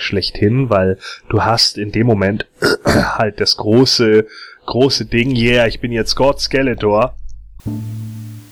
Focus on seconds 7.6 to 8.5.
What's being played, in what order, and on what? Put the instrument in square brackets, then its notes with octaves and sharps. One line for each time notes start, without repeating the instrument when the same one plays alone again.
[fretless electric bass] A2 A3 D4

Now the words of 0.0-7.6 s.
schlechthin, weil du hast in dem Moment halt das große, große Ding, yeah, ich bin jetzt God Skeletor.